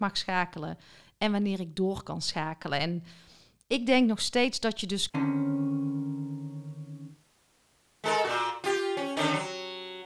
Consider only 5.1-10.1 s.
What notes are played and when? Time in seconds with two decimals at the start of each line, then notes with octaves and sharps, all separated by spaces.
5.14 D3 D#3 C4 C#4
8.04 G#3 A4 A#4
8.24 A#2 F#4
8.64 F4 G4
8.97 C#4
9.17 D3 D#3 C#4
9.33 F#3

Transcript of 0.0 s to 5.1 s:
mag schakelen en wanneer ik door kan schakelen. En ik denk nog steeds dat je dus